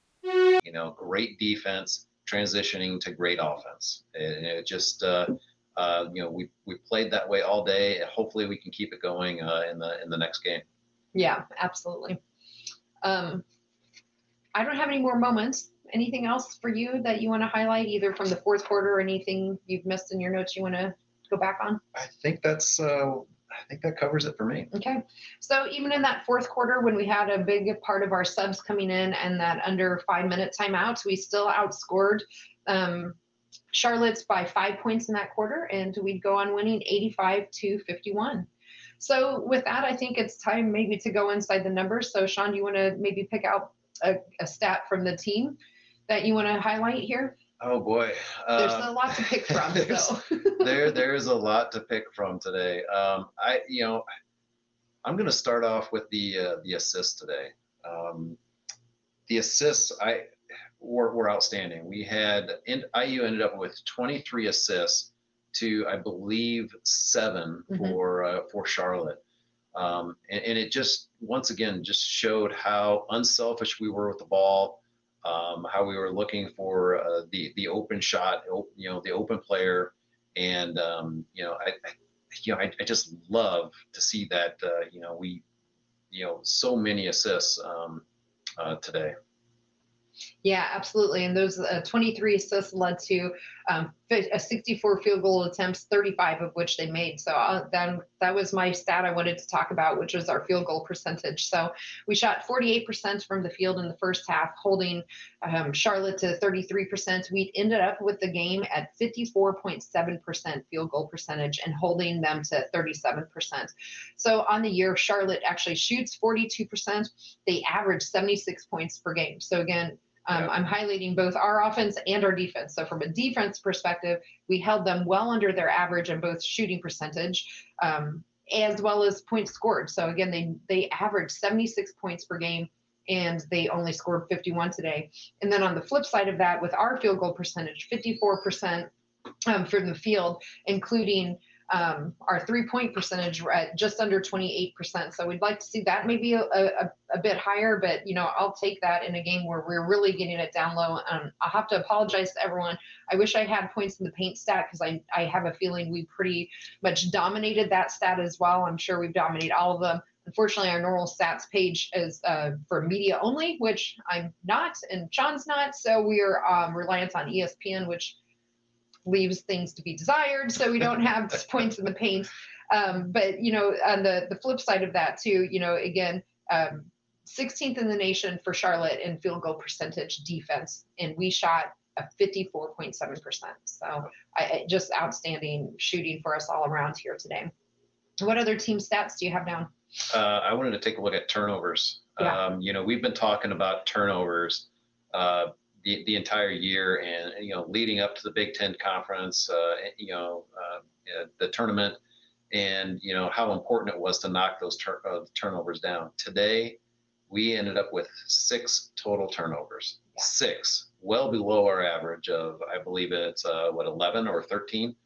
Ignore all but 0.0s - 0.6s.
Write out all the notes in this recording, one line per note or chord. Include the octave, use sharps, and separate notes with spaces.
F#4